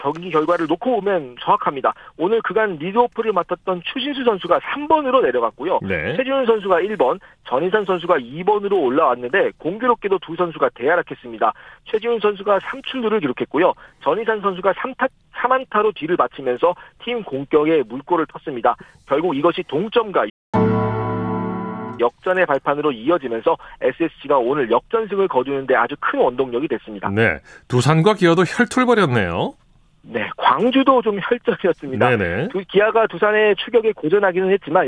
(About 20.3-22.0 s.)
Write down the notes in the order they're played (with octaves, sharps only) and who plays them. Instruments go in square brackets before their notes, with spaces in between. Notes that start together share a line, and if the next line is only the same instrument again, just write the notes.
[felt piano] B1 A2 A4